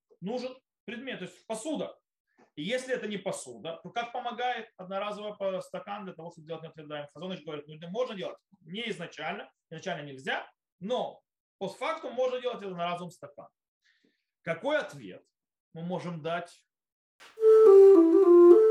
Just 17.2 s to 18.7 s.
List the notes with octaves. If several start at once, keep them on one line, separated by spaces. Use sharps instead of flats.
A4
G4
E4
G4
F4
A4